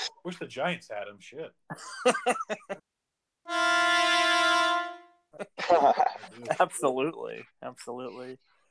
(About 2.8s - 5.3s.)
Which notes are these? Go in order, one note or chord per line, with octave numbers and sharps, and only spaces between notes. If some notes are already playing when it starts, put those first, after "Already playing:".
E4 F4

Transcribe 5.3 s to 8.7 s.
absolutely, absolutely.